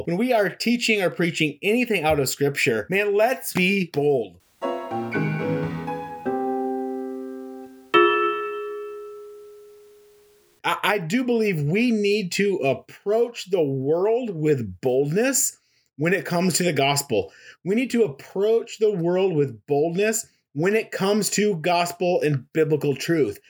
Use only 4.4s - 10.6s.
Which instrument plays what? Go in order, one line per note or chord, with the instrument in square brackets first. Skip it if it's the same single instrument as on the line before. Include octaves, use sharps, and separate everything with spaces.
[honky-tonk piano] C4 F4 B4 C#5 E5 A#5
A#2 G5
C3 D#3 G#3 F#6 C#7 D7
G#2 D#3 E3 B3 C#4
E2
B4 G#5
[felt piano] C4 G4
[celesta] F4 G#4 E6 A6 E7 G7